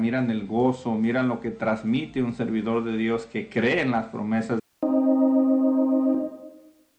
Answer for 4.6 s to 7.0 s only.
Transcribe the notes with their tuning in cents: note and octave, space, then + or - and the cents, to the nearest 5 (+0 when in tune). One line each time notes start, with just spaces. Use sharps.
C4 +25 D#4 +0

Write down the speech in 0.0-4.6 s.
miran el gozo, miran lo que transmite un servidor de Dios que cree en las promesas